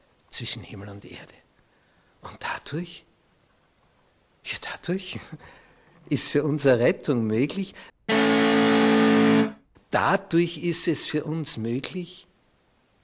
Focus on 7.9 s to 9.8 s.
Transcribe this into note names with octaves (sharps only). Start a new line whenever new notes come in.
A3 C#4